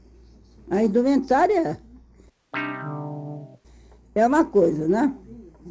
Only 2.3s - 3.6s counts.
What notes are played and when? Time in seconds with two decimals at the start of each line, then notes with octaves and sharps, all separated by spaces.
2.54 C3 G3 D4 D#4
2.81 D3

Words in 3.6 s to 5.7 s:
é uma coisa, né?